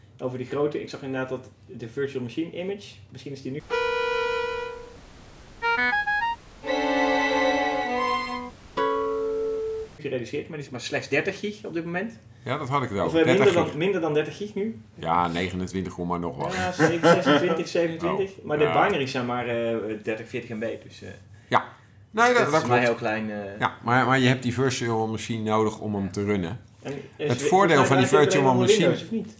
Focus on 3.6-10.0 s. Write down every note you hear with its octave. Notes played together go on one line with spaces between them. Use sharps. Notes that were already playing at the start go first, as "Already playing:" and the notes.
A#4 B4
A#4
B3
G#5
G#5
A#5
C#4 D4 A4 C5 F#5 B6
B3 C6
C#4 A4 B4 C#5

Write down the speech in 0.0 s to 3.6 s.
over die grote, ik zag inderdaad dat de virtual machine image, misschien is die nu